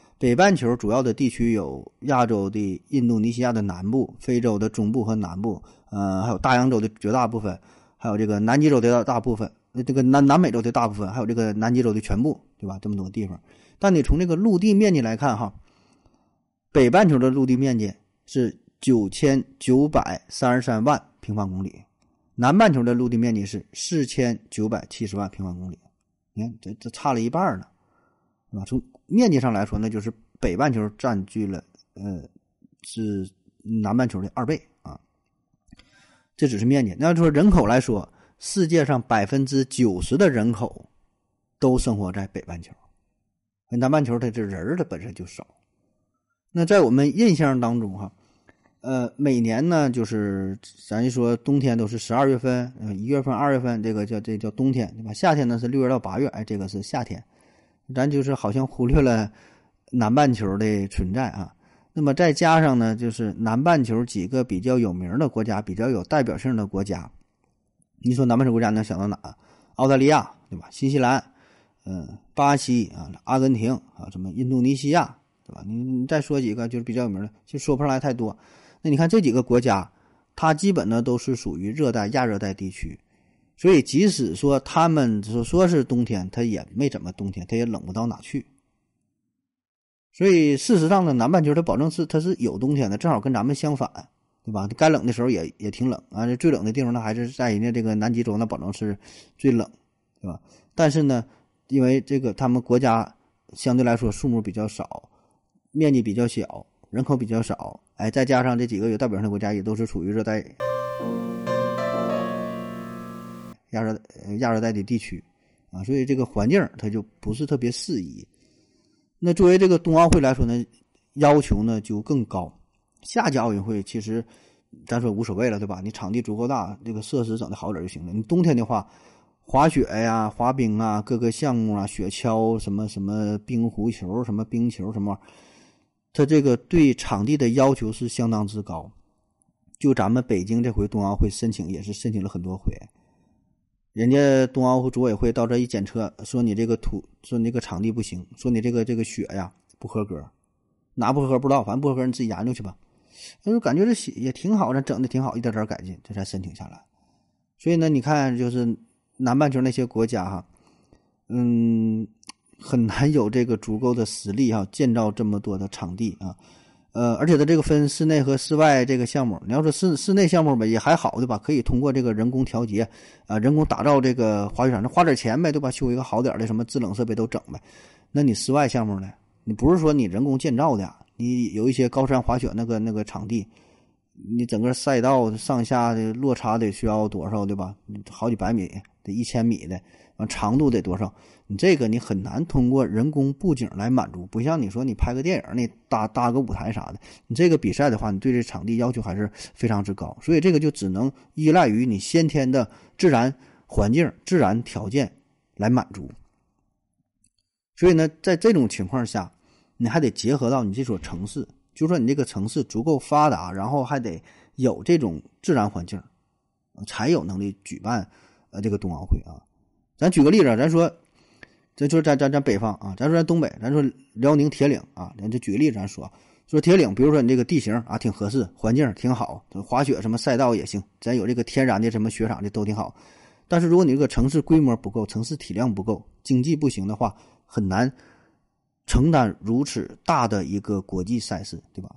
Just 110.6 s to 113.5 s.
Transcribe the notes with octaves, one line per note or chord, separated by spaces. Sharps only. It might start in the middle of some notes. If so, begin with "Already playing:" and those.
Already playing: B2 C5 D5
F#3 A#3 C#4 F4
B2 C5 D5
D5 E5
F#3 A#3 C#4 F4
C#5 D#5